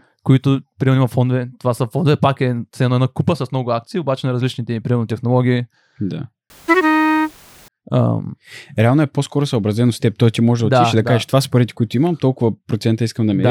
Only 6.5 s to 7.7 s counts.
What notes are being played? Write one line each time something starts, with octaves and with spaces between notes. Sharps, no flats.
E4
F#4
D#4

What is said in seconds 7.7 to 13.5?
Ам, Реално е по-скоро съобразено с теб. Той ти може да Да, отидеш да, да. кажеш това са парите, които имам, толкова процента искам да ми Да.